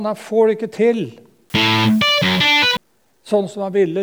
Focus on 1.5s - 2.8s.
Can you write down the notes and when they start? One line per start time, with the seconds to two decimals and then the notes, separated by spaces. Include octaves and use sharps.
1.55 A2
2.02 D5
2.22 F#2 F#3
2.40 D4
2.62 B4